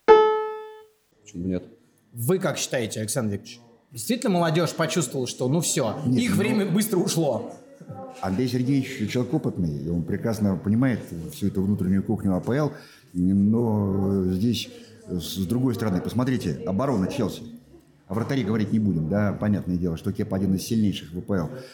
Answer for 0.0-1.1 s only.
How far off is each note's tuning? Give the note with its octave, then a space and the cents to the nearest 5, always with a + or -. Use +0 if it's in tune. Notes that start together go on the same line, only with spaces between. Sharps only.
A4 -30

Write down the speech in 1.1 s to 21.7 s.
Почему бы нет? Вы как считаете, Александр Викторович? Действительно молодежь почувствовала, что ну все, Нет, их ну- время быстро ушло. Андрей Сергеевич человек опытный, и он прекрасно понимает всю эту внутреннюю кухню АПЛ, но здесь с другой стороны, посмотрите, оборона Челси. О вратаре говорить не будем, да, понятное дело, что Кеп один из сильнейших в АПЛ.